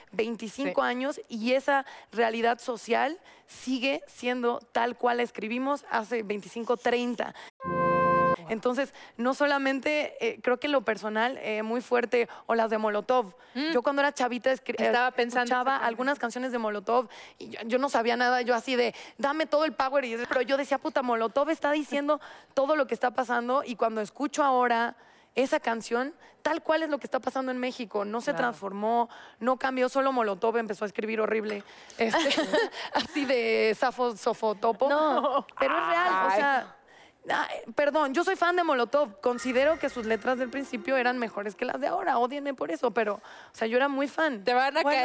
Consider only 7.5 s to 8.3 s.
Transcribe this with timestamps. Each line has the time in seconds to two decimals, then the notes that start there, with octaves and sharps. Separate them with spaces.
7.63 G1 F2 D3 F3 A#3 C5